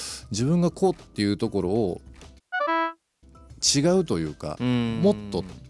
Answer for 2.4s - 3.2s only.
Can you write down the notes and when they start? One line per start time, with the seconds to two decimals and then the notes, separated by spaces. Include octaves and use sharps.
2.53 F#5
2.60 D5
2.67 E4